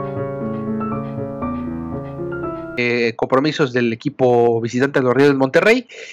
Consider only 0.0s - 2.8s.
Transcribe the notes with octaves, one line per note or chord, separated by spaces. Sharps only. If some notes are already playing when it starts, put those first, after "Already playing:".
Already playing: C#3 G3 C#6
C#3
A2
A3
E6
C#3 D6
C#3
E2 D6
E3
C#3
F3
F6
E4 E6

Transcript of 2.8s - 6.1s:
compromisos del equipo visitante de los Ríos del Monterrey,